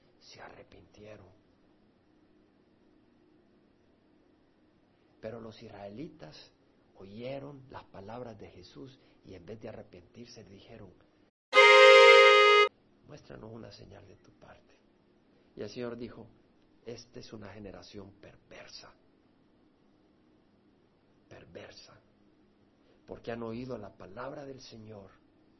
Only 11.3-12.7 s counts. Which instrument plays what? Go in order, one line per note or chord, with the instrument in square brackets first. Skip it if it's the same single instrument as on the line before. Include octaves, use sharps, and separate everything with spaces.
[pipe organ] G#4 [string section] A#4 C5